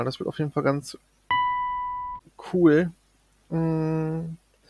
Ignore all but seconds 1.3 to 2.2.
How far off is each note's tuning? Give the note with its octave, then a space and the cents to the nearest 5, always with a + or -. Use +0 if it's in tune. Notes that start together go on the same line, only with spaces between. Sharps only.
B5 +5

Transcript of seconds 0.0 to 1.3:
Das wird auf jeden Fall ganz